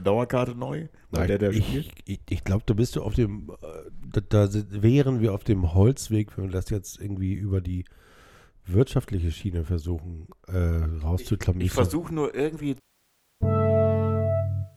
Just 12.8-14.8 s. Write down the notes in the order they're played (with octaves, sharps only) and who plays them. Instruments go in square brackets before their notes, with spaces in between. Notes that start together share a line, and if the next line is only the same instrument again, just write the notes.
[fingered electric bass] G2 C#3 [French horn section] A3 [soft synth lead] E5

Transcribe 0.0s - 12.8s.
eine Dauerkarte neu, weil Nein, der, der ich, spielt? Ich, ich glaube, da bist du auf dem, äh, da, da, wären wir auf dem Holzweg, wenn wir das jetzt irgendwie über die wirtschaftliche Schiene versuchen äh, rauszuklammern. Ich, ich versuche nur irgendwie